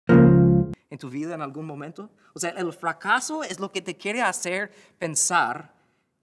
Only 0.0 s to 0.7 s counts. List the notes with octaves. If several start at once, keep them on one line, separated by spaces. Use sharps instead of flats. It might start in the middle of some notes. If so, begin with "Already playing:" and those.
C#2 C#3 F3 A#3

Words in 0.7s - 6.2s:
en tu vida en algún momento? O sea, el fracaso es lo que te quiere hacer pensar